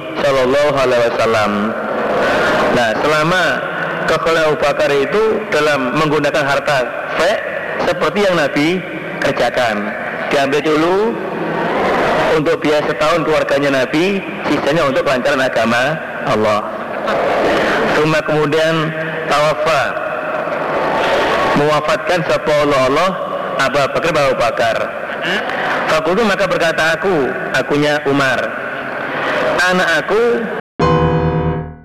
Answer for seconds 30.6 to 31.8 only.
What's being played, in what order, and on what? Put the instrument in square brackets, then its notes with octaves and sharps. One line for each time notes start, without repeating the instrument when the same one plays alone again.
[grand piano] D#1 E2 B4 C6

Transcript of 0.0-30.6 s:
Sallallahu Alaihi Wasallam. Nah selama Abu Bakar itu dalam menggunakan harta fe seperti yang Nabi kerjakan. Diambil dulu untuk biaya setahun keluarganya Nabi sisanya untuk kelancaran agama Allah. Cuma kemudian tawafa mewafatkan sapa Allah Allah Abu Bakar Abu Bakar Fakultu maka berkata aku akunya Umar. Anak aku